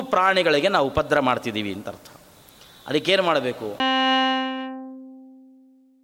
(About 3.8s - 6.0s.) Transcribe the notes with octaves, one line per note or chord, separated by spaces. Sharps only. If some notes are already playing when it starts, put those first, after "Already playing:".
Already playing: C4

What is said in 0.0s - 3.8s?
ಪ್ರಾಣಿಗಳಿಗೆ ನಾವು ಉಪದ್ರ ಮಾಡ್ತಿದ್ದೀವಿ ಅಂತ ಅರ್ಥ. ಅದಕ್ಕೇನು ಮಾಡಬೇಕು?